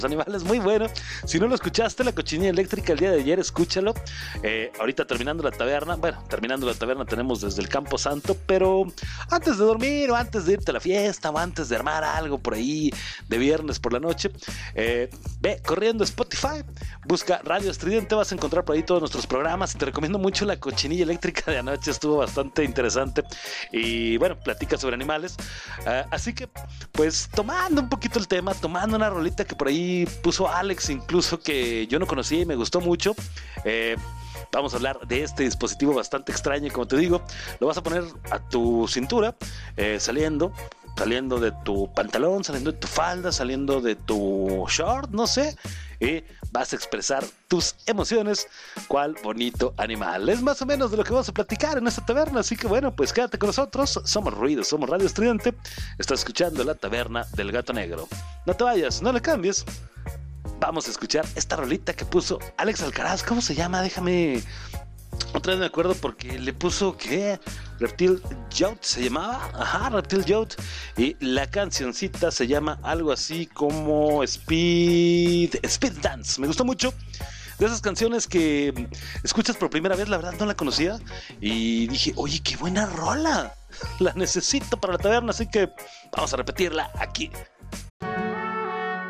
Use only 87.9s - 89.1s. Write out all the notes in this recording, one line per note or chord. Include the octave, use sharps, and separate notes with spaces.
F#3 A3 F#4
F#3 A3
A4
F#4